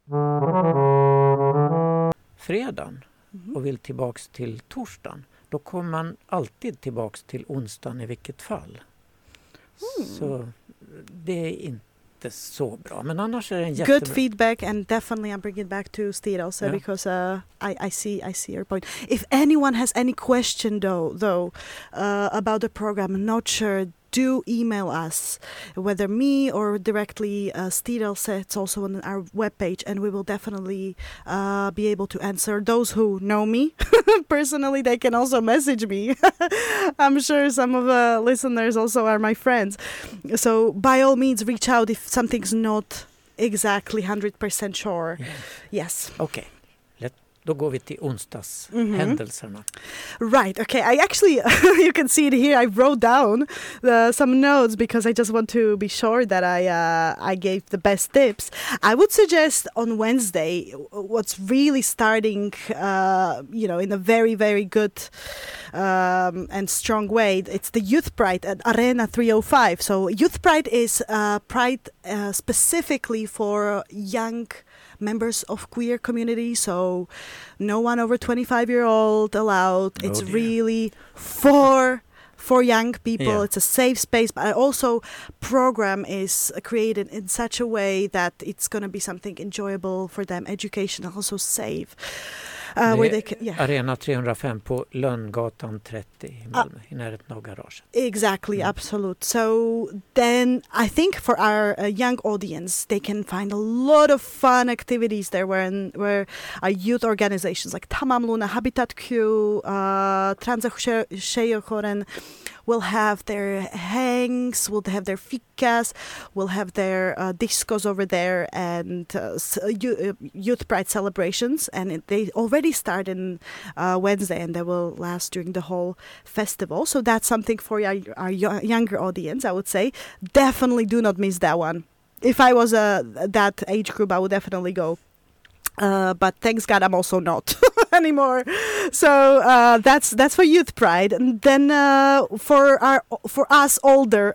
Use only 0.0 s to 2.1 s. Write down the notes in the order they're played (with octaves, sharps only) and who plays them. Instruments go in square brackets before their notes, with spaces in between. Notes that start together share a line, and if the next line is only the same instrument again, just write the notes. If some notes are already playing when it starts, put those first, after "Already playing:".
[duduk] D3
C#3
E3
F#3
E3
C#3
C#3
D3
E3